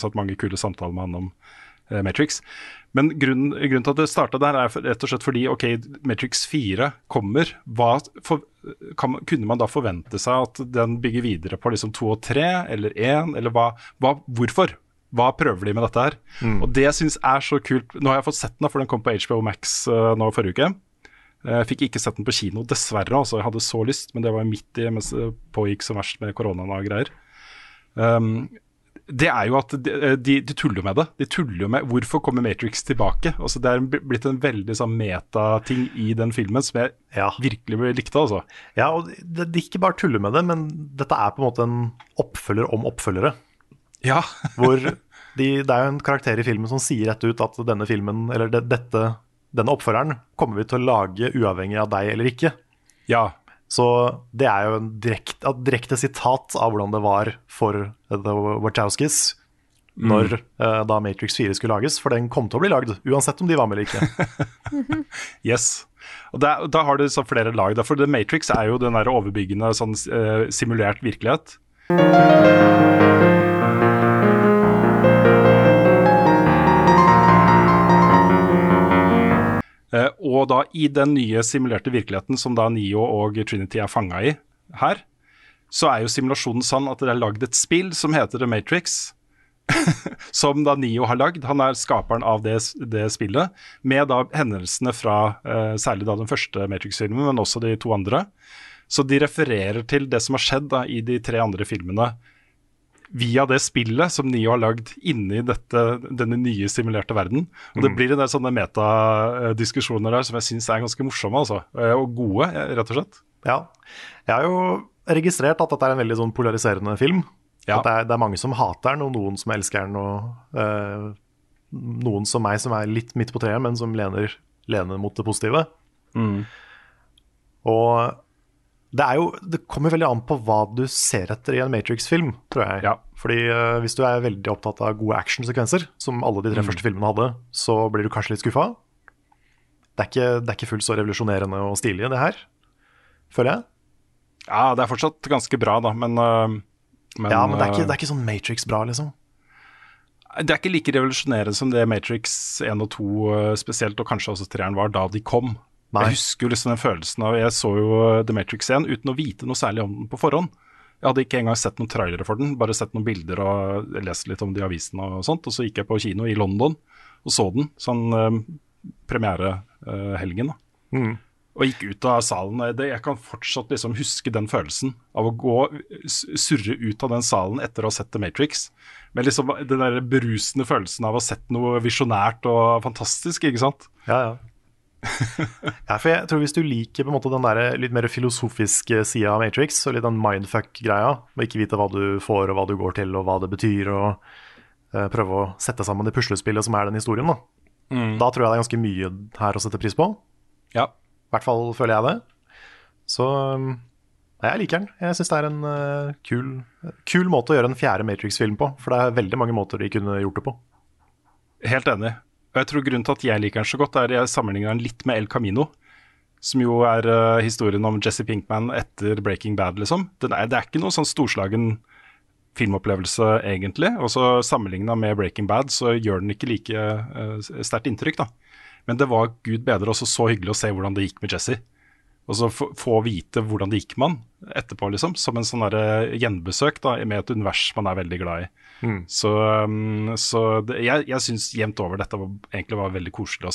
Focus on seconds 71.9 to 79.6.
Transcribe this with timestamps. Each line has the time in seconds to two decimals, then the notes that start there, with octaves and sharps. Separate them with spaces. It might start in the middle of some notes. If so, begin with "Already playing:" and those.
Already playing: F3
71.98 D#3 C#5
72.13 F5
72.19 D#3
72.29 D#5
72.39 G#2
72.44 C5
72.60 G#2
72.80 D#3
73.00 G#2 A#4
73.21 F3 C5
73.41 F3
73.61 A#2
73.82 A#2
74.02 A#2
74.22 G#3
74.43 G#3
74.63 A#1
74.83 A#2
75.03 A#1 C5
75.25 A#2 A#4
75.44 A#1 C5
75.65 D#3 C5
75.85 F#3 C5
76.05 F#3 G#5
76.25 D#3 A#5
76.46 D#2
76.66 F#3 A#5
76.87 F3 A#5
76.98 C6
77.08 A#2 A#5
77.23 A#5
77.28 A#1 C6
77.48 A#1 A#5
77.68 A#1 C6
77.89 F3 A#5
78.02 C6
78.10 F#2 A#5
78.30 F#2
78.49 F3
78.70 F#2
78.91 F#2
79.11 A#3
79.31 G#1